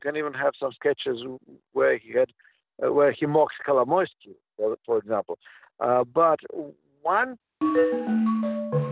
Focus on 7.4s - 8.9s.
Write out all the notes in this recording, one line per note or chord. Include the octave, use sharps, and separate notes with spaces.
D#4
B4
A#3
A3
C#6
D5
D3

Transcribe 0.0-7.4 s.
can even have some sketches where he had, uh, where he mocks Kolomoisky, for, for example. Uh, but one